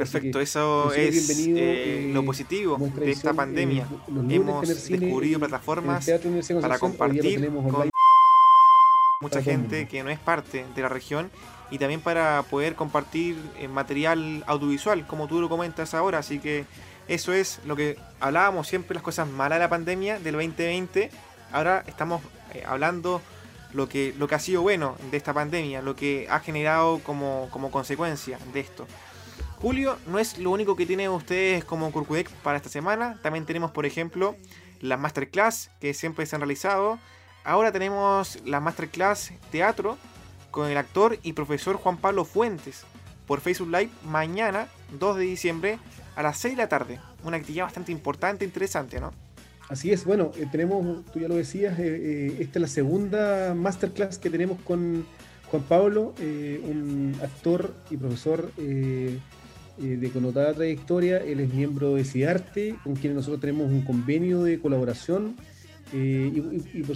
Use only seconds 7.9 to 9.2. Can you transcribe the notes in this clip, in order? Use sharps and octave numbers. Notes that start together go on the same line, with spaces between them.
C6